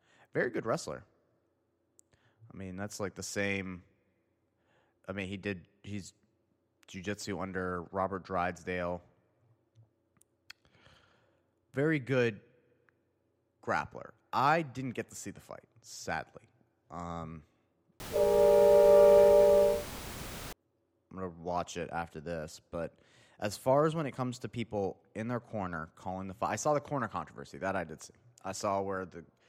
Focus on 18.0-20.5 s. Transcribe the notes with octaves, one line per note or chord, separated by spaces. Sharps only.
G3 G#4 A#4 D5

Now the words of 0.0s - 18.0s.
Very good wrestler. I mean, that's like the same. I mean, he did. He's jujitsu under Robert Drysdale. Very good grappler. I didn't get to see the fight, sadly. Um,